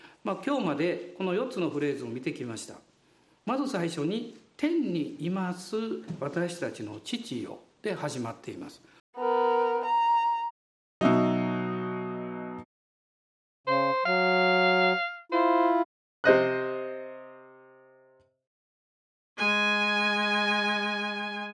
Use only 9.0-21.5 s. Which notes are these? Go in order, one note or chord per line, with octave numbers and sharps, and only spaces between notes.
B3 A#4
A#5
B2 F#3 D#4 E5 E6
C#3 C5
F#3 F5
E4 F4 C5
C3 C5 D#5 F#6
G#3 G#5